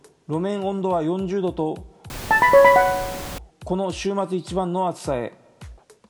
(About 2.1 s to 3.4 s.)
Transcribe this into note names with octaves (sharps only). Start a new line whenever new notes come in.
A5
B5
C#5
B5
F#5